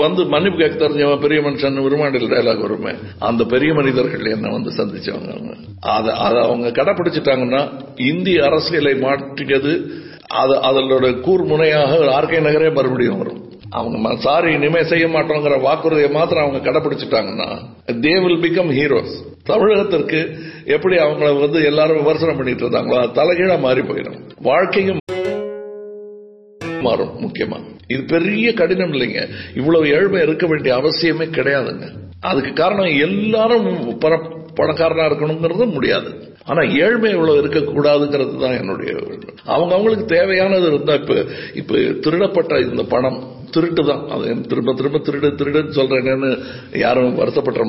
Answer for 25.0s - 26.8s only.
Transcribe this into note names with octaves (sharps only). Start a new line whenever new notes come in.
F#3
G#3
E3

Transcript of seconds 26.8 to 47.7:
மாறும் முக்கியமா. இது பெரிய கடினம் இல்லைங்க. இவ்வளவு ஏழ்மை இருக்க வேண்டிய அவசியமே கிடையாதுங்க. அதுக்கு காரணம் எல்லாரும் பணக்காரனா இருக்கணுங்கிறது முடியாது. ஆனா ஏழ்மை இவ்வளவு இருக்கக்கூடாதுங்கிறது தான் என்னுடைய அவங்க அவங்களுக்கு தேவையானது இருந்தா இப்ப இப்ப திருடப்பட்ட இந்த பணம் திருட்டு தான் அது திரும்ப திரும்ப திருடு திருடுன்னு சொல்றேன்னு யாரும் வருத்தப்பட